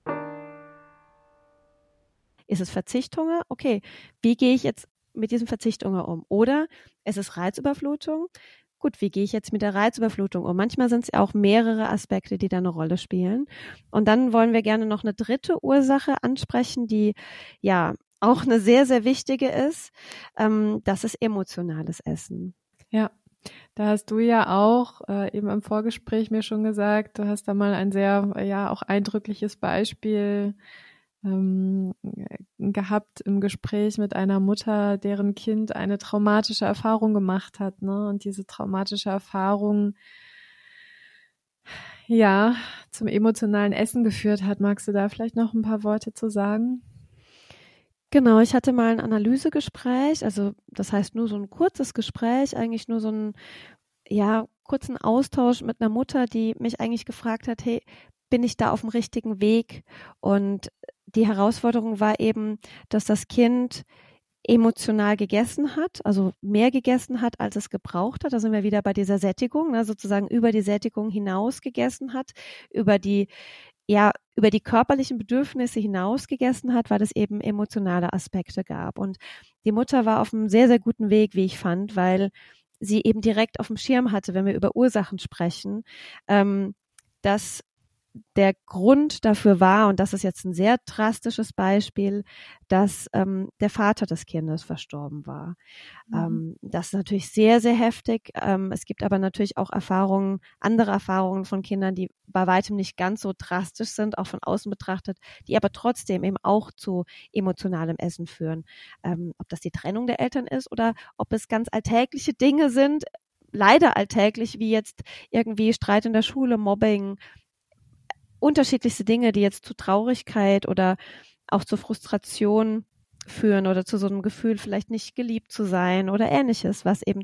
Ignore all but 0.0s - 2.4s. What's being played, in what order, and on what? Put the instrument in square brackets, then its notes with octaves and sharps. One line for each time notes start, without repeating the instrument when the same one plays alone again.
[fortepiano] D#3 D4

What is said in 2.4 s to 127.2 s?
Ist es Verzichthunger? Okay, wie gehe ich jetzt mit diesem Verzichthunger um? Oder ist es Reizüberflutung? Gut, wie gehe ich jetzt mit der Reizüberflutung um? Manchmal sind es auch mehrere Aspekte, die da eine Rolle spielen. Und dann wollen wir gerne noch eine dritte Ursache ansprechen, die ja auch eine sehr, sehr wichtige ist. Ähm, das ist emotionales Essen. Ja, da hast du ja auch äh, eben im Vorgespräch mir schon gesagt, du hast da mal ein sehr, ja, auch eindrückliches Beispiel ähm, gehabt im Gespräch mit einer Mutter, deren Kind eine traumatische Erfahrung gemacht hat, ne? Und diese traumatische Erfahrung ja zum emotionalen Essen geführt hat. Magst du da vielleicht noch ein paar Worte zu sagen? Genau, ich hatte mal ein Analysegespräch, also das heißt nur so ein kurzes Gespräch, eigentlich nur so ein, ja, kurzen Austausch mit einer Mutter, die mich eigentlich gefragt hat, hey, bin ich da auf dem richtigen Weg? Und die Herausforderung war eben, dass das Kind emotional gegessen hat, also mehr gegessen hat, als es gebraucht hat. Da sind wir wieder bei dieser Sättigung, ne, sozusagen über die Sättigung hinaus gegessen hat, über die ja über die körperlichen Bedürfnisse hinaus gegessen hat, weil es eben emotionale Aspekte gab. Und die Mutter war auf einem sehr, sehr guten Weg, wie ich fand, weil sie eben direkt auf dem Schirm hatte, wenn wir über Ursachen sprechen, ähm, dass der Grund dafür war, und das ist jetzt ein sehr drastisches Beispiel, dass ähm, der Vater des Kindes verstorben war. Mhm. Ähm, das ist natürlich sehr, sehr heftig. Ähm, es gibt aber natürlich auch Erfahrungen, andere Erfahrungen von Kindern, die bei weitem nicht ganz so drastisch sind, auch von außen betrachtet, die aber trotzdem eben auch zu emotionalem Essen führen. Ähm, ob das die Trennung der Eltern ist oder ob es ganz alltägliche Dinge sind, leider alltäglich, wie jetzt irgendwie Streit in der Schule, Mobbing, unterschiedlichste Dinge, die jetzt zu Traurigkeit oder auch zur Frustration führen oder zu so einem Gefühl, vielleicht nicht geliebt zu sein oder ähnliches, was eben